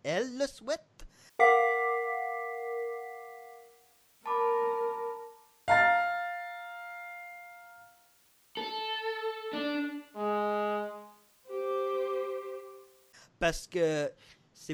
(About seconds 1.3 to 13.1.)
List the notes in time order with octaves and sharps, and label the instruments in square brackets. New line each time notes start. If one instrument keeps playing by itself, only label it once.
[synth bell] A#4 F5 F#5 D6 B6 C7
[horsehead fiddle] A#4 [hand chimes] A5 B5 D6
[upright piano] F5 A#5 A6
[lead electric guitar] A4
D4
[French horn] G#3
[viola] G4 C5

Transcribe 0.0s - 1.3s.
elle le souhaite